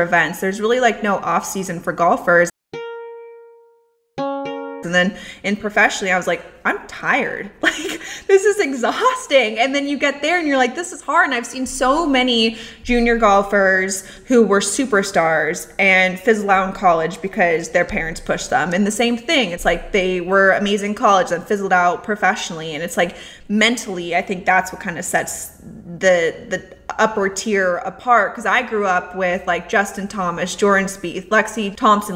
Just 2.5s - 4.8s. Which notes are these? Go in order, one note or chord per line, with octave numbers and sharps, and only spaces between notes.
A#4
C#4
A#4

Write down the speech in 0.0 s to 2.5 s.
events. There's really like no off season for golfers.